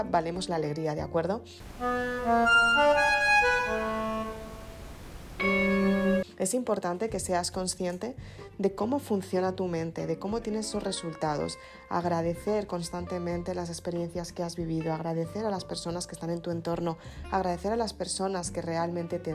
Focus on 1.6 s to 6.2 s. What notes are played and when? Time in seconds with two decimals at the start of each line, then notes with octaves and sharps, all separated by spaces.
1.80 B3
2.25 A#3
2.46 F6
2.76 D4
2.96 G#5
3.20 G#5
3.43 B4
3.66 A3
5.41 G3 C#5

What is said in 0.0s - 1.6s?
valemos la alegría, ¿de acuerdo?